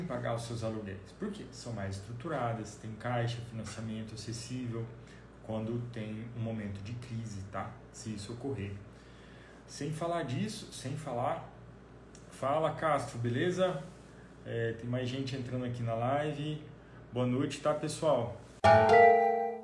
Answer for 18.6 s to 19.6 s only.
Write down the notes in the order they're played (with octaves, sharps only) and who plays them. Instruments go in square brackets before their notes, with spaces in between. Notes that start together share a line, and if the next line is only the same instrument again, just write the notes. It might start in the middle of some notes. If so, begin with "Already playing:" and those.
[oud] D#2 A2 A#4 [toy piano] E5 G#5 [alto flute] G5 [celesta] D6 F#6
[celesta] A4 A#4 B6 [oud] F5